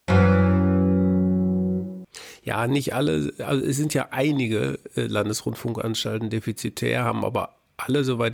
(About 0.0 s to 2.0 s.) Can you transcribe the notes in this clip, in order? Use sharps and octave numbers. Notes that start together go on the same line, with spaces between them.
F#2 E3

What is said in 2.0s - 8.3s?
Ja, nicht alle, also es sind ja einige äh, Landesrundfunkanstalten defizitär, haben aber alle, soweit